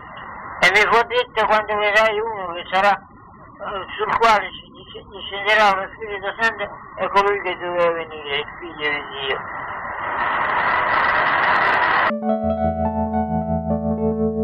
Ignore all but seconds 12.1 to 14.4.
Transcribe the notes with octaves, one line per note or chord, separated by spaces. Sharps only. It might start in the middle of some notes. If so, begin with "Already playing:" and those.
Already playing: A3 D5
A3 F#5
E5
E2
E5
F#5
E2
A3 A5
A3
F#5
E3
E5
E2
A3 D5
A3
A4
A3